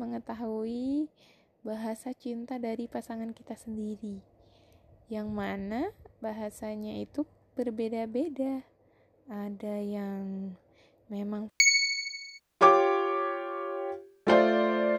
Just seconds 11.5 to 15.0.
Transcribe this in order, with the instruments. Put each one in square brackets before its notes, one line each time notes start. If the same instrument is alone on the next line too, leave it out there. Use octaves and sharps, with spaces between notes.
[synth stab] C#7
[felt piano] F4 G4 C#5 D6
A3 F4 C5 D5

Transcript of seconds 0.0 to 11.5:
mengetahui bahasa cinta dari pasangan kita sendiri. Yang mana bahasanya itu berbeda-beda. Ada yang memang